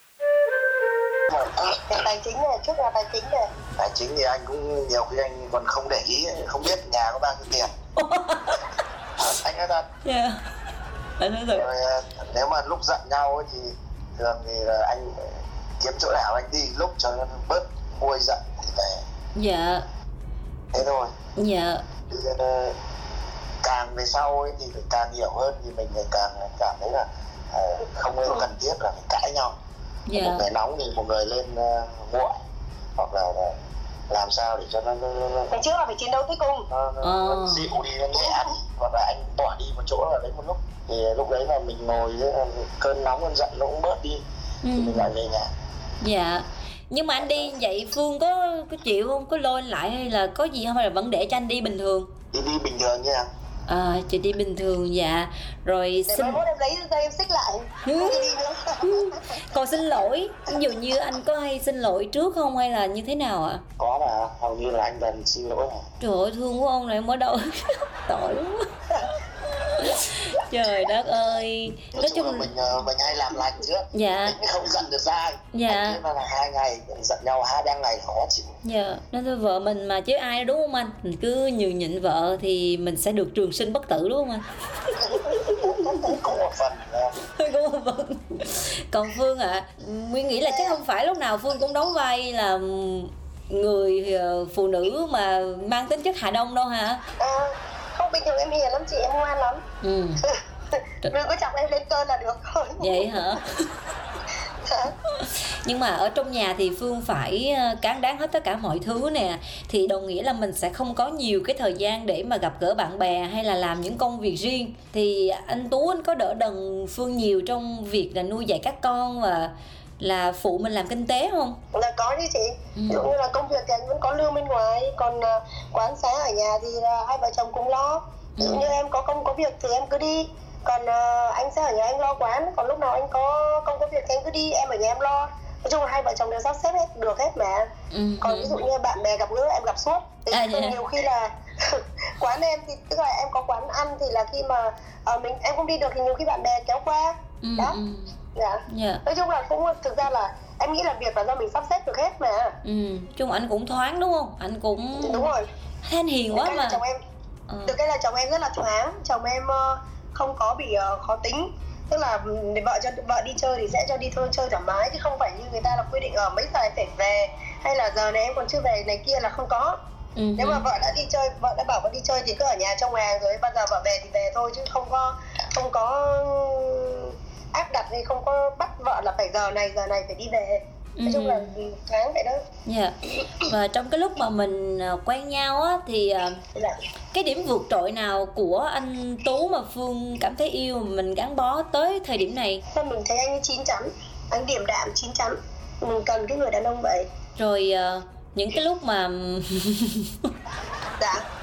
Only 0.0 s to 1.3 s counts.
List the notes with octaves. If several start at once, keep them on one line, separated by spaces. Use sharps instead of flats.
D5
A#4
C5
C5
A#4
C5